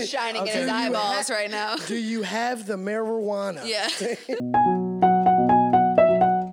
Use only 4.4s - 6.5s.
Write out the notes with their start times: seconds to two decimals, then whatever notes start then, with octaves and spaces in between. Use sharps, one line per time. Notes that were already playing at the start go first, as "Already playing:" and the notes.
Already playing: B2
4.54 G#5
4.66 F#3
5.02 F#3 F#5
5.26 F#5
5.38 B2
5.49 G#5
5.73 F#3 F#5
5.98 E5
6.09 F#3
6.21 F#5